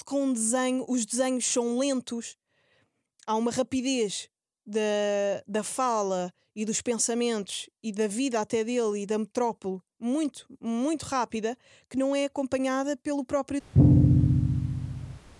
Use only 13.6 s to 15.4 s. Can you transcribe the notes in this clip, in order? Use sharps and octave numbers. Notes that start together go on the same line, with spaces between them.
F#1 B1 E2 D4